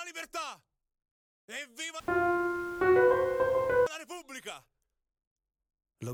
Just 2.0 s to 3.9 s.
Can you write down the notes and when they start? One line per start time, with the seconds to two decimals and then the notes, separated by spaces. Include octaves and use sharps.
2.08 F4
2.81 F#4
2.96 B4
3.11 C5
3.40 C5
3.55 C5
3.69 B4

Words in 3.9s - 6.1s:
la Repubblica! Lo